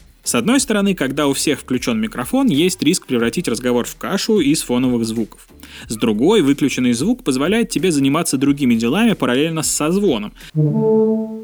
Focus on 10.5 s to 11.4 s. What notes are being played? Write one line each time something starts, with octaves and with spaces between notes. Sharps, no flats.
D#3
D3
A3